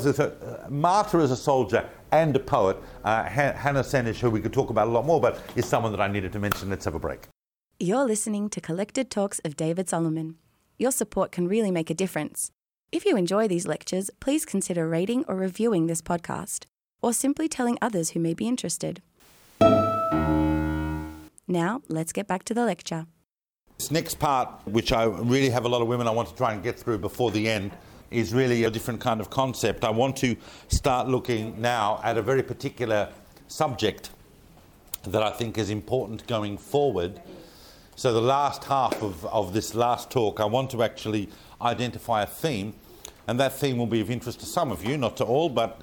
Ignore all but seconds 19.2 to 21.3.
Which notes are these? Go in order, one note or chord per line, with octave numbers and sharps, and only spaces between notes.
E5
D#2